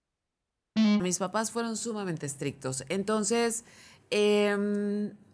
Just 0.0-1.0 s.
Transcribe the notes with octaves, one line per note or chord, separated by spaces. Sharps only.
A3
G#3